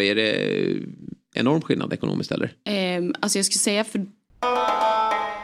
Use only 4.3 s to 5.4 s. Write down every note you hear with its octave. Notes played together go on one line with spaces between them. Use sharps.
B3
A3
G#3
A3
G#3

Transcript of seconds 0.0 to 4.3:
Är det enorm skillnad ekonomiskt eller? Ehm, alltså jag skulle säga för,